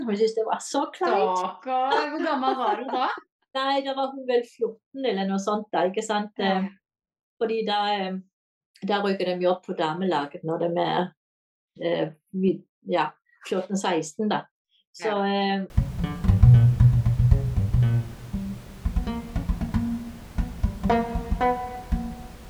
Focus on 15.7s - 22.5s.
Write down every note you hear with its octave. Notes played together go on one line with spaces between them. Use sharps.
C#3
E3
D3
F#2
G2
B2
A#2
B2
A#2
A#2
B2
C#3
G2
B2
A#2
G3
A#3
B3
A#3
C#4
B3
A#3
A#3
B3
G3
G3
A#3
B3
A#3
B3
A#3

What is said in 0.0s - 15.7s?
Hun syntes det var så kleint. Stakkar, hvor gammel var hun da? Nei, da var hun vel 14 eller noe sånt da, ikke sant. Ja. Eh, Fordi da, eh, da rykker de jo opp på damelaget når de er eh, ja, 14-16 da. Så, ja.